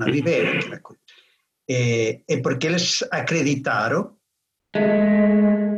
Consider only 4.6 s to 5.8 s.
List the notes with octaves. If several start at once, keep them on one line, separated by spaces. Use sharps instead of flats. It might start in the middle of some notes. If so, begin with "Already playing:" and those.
G#3 A3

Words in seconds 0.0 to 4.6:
viver aquela coisa. É, é porque eles acreditaram